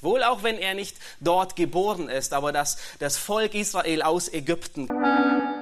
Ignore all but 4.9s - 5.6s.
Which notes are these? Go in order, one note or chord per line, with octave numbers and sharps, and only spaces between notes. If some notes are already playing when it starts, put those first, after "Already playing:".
Already playing: B3 D4
C#4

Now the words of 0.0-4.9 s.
Wohl auch wenn er nicht dort geboren ist, aber dass das Volk Israel aus Ägypten